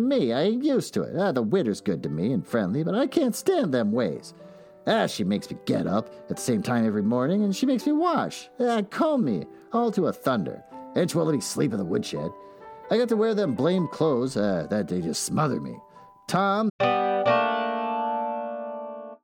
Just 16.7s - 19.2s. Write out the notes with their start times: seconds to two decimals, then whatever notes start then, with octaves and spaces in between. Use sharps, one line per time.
16.80 G3 B3
17.26 A3 A#3 D4